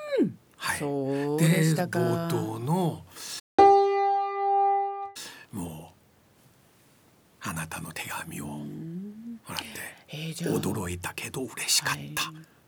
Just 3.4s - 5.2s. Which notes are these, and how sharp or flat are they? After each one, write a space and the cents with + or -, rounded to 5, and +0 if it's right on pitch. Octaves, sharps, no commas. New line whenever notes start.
G4 +20